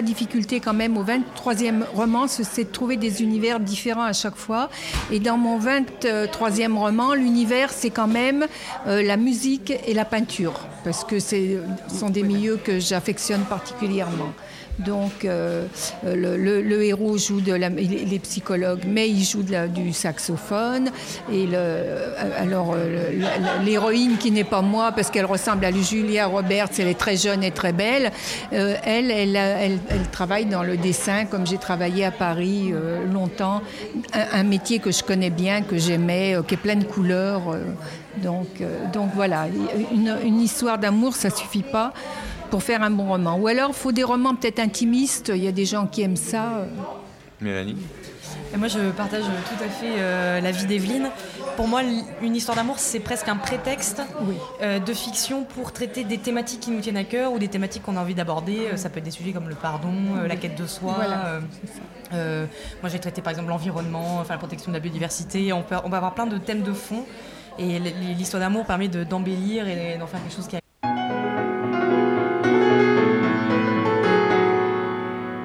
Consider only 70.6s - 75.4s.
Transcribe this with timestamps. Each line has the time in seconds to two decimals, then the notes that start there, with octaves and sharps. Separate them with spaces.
70.83 B2 G#5
70.97 F#5
71.10 G#3 B4
71.23 G#4
71.37 B2 F#4
71.63 B2
71.73 F4
71.81 F#4
71.90 B3 G#4
72.16 B2 F4
72.44 B2 F#4
72.54 A4
72.61 G#4
72.70 B2
72.79 G#4
72.96 A2 A4
73.23 A2
73.50 A2 B4
73.67 B4
73.77 A2
73.85 A4
74.03 F#3 G#4
74.30 F#3 F#4